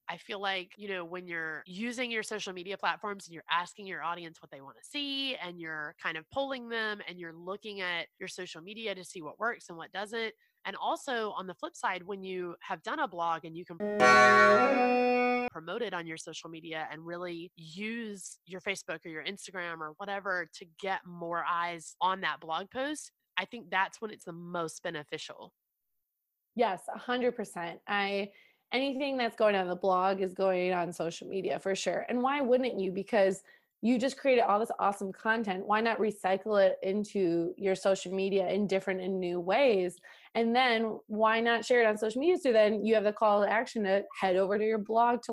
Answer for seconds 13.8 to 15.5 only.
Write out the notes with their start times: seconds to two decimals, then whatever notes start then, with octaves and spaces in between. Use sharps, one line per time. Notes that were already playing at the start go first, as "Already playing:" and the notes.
Already playing: G#3
14.00 B2
14.57 B3
14.64 C#4
14.72 B3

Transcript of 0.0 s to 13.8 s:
I feel like, you know, when you're using your social media platforms and you're asking your audience what they want to see and you're kind of polling them and you're looking at your social media to see what works and what doesn't. And also on the flip side, when you have done a blog and you can